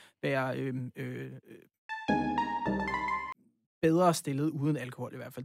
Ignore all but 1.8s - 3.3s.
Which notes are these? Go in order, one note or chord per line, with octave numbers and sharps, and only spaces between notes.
A5
D2 C3 D#3 G#3 B3 G#5
A#5
C2 C3 D#3 G3 A5
A5
C6
B5
C6